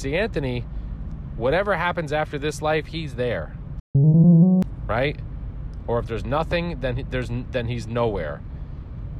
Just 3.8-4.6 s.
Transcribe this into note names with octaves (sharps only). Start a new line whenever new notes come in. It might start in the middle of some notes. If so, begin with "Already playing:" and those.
C#3
D#3
E3
F3
E3
F#3